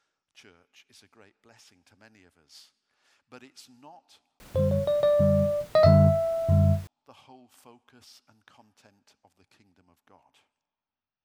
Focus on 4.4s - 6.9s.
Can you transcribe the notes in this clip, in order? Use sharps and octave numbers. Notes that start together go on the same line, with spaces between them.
F#2 D3 G3 C5
C#5
D5
D5
F#2 D3 G3
D#5
F#2 D3 G3 E5
F#2 D3 G3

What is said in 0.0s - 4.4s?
church is a great blessing to many of us. But it's not